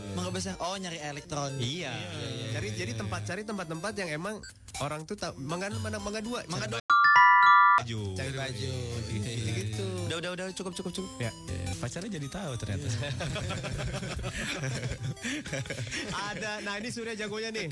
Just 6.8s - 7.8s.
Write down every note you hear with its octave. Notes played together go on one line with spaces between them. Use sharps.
D6 F6
A6
B5 B6
D6 F6